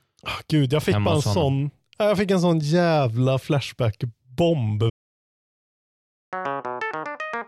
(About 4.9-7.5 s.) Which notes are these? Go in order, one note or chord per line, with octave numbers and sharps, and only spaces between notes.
F#3
C#3
B2
A4
D#3
D4
D#5
A#3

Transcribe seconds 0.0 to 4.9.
Ah, Gud, jag fick Hemma bara en sån, ja, jag fick en sån jävla flashback-bomb